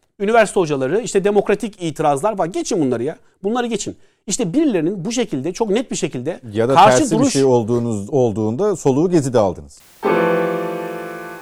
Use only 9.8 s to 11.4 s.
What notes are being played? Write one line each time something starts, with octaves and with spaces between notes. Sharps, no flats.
E3 F3 G3 A3 G4 A4